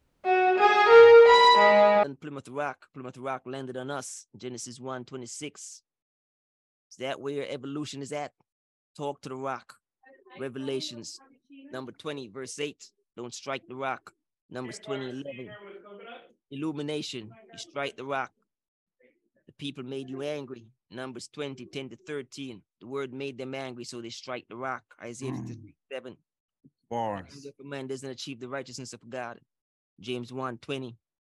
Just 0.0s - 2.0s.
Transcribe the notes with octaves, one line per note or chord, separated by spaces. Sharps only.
F#4
G#4
A#4
B5
G#3